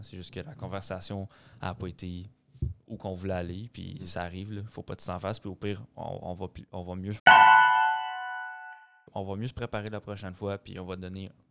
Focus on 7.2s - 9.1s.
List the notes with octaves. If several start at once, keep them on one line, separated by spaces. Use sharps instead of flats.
F#5 A5 B5 C6